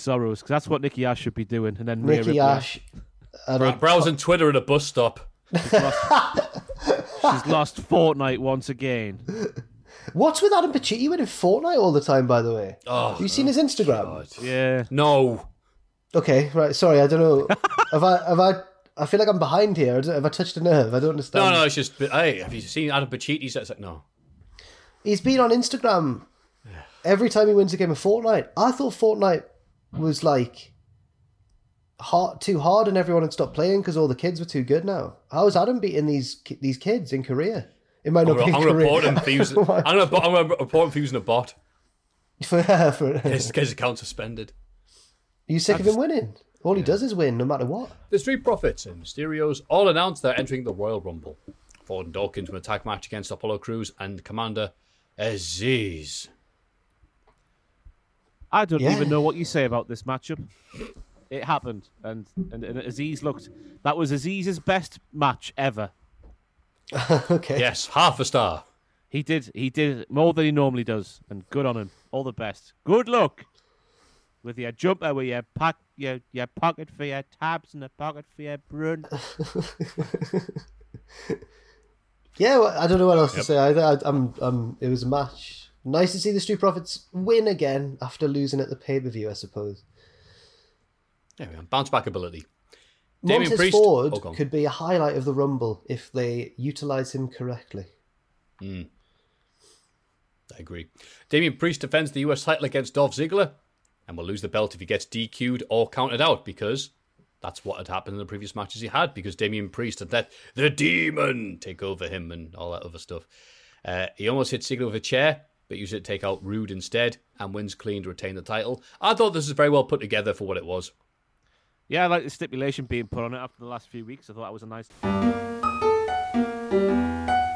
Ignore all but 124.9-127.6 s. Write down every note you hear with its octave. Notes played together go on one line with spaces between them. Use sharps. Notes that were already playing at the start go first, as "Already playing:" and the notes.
G2
A#3
D#6
A4
F#5
A#3
G3
E2
F#5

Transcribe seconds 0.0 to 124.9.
sorrows? Because that's what Nikki Ash should be doing. And then Rhea Nikki Ripley- Ash? and Bra- a- browsing Twitter at a bus stop. She's lost Fortnite once again. What's with Adam Pacitti winning Fortnite all the time? By the way, Oh, have you seen his Instagram? Oh, yeah. No. Okay, right. Sorry, I don't know. have I? Have I? I feel like I'm behind here. Have I touched a nerve? I don't understand. No, no, it's just, hey, have you seen Adam Pacitti's? It's like, no. He's been on Instagram every time he wins a game of Fortnite. I thought Fortnite was like hard, too hard, and everyone had stopped playing because all the kids were too good now. How is Adam beating these these kids in Korea? It might I'm not be going to report him for using, I'm going to report him for using a bot. for, for, His, his account suspended. Are you sick of him winning? All he does is win, no matter what. The Street Profits and Mysterios all announced they're entering the Royal Rumble. Ford and Dawkins will attack match against Apollo Crews and Commander Aziz. I don't Yeah. even know what you say about this matchup. it happened, and, and and Aziz looked. That was Aziz's best match ever. okay. Yes, half a star. He did. He did more than he normally does, and good on him. All the best. Good luck with your jumper, with your pack, your your pocket for your tabs, and a pocket for your brun. Yeah, well, I don't know what else to say either. I, I'm, um, it was a match. Nice to see the Street Profits win again after losing at the pay per view, I suppose. There we go. Bounce back ability. Damien Montez Priest- Ford oh, could be a highlight of the Rumble if they utilize him correctly. I agree. Damien Priest defends the US title against Dolph Ziggler and will lose the belt if he gets DQ'd or counted out because that's what had happened in the previous matches he had because Damien Priest had let the demon take over him and all that other stuff. Uh, he almost hit Ziggler with a chair, but used it to take out Roode instead and wins clean to retain the title. I thought this was very well put together for what it was. Yeah, I like the stipulation being put on it after the last few weeks. I thought that was a nice